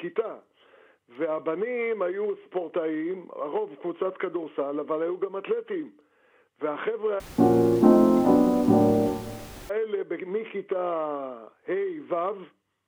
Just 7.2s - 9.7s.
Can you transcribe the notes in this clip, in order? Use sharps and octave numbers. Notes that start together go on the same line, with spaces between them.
A#2 F3 A#3 C#4 F#4
F3 A3 C4 D#4
F#3 B3 D4
A2 F#3 A#3 D4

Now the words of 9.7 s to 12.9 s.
האלה מכיתה ה'-ו'